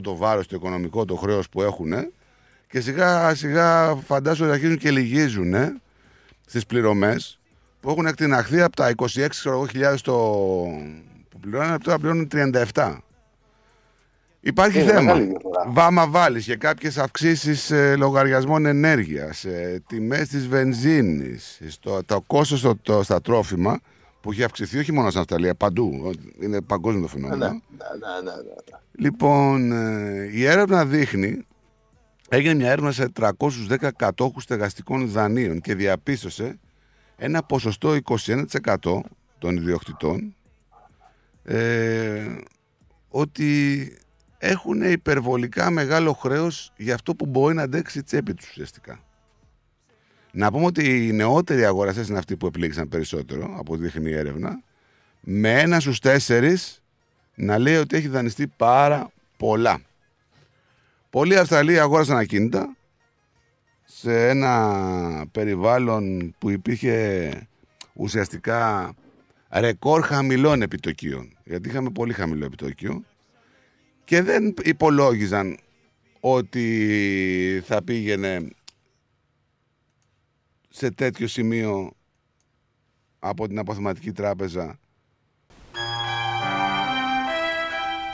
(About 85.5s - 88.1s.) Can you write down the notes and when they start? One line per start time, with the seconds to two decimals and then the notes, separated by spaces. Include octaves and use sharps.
85.75 A#2 G#6
86.06 G5
86.40 C#3 G3 D4
86.83 C4
87.26 E4 E5
87.70 G5